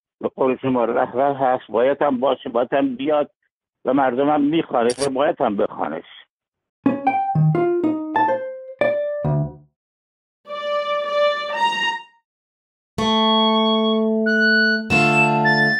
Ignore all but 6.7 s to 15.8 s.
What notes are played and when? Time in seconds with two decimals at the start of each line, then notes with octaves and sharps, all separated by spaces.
6.86 C#4
7.07 G5
7.35 D#3
7.55 F4
7.84 D#4
8.16 A5
8.28 C5
8.81 D5
9.24 D2
10.49 D5
11.05 D5
11.55 A#5
12.98 A3 C#6
14.26 F#6
14.90 D3 A3 F4 E7
15.45 A6